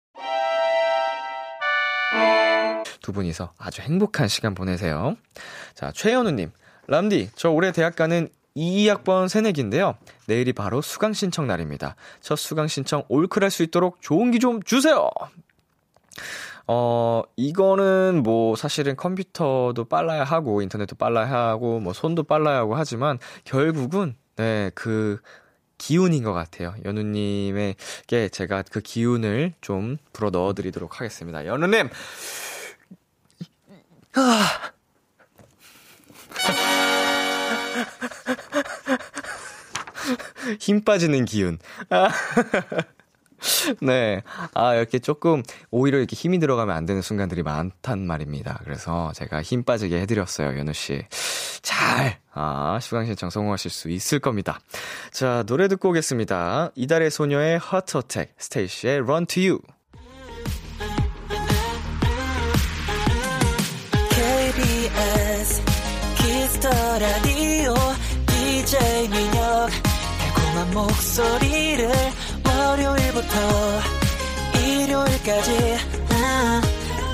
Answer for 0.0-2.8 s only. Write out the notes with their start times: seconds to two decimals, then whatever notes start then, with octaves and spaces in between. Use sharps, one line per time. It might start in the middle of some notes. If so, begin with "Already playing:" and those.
0.19 E5 G5 A#5
1.61 D5 F#5
2.12 A3 E4 C7